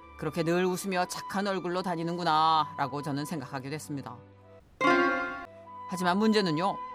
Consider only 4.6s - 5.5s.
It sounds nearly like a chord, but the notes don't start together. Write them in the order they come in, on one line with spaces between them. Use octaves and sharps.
C5 C#4 F4 C4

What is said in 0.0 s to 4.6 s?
그렇게 늘 웃으며 착한 얼굴로 다니는구나라고 저는 생각하게 됐습니다.